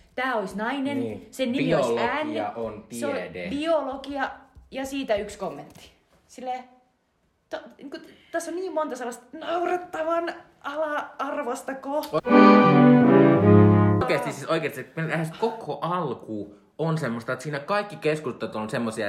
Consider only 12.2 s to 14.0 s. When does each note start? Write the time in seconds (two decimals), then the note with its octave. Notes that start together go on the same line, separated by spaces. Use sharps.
12.28 G#3 B3 D4 G4 B4
12.65 D3 F#3 B3
13.02 C#3 E3 G3
13.39 G#2 F3 G#3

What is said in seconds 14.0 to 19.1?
Oikeasti siis oikeasti, että lähes koko alku on semmoista, että siinä kaikki keskustelut on semmoisia,